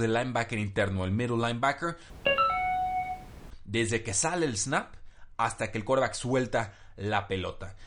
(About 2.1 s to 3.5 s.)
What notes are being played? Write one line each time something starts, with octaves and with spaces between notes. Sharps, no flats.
C#5
E6
F#5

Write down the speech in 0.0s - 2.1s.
del linebacker interno, el middle linebacker,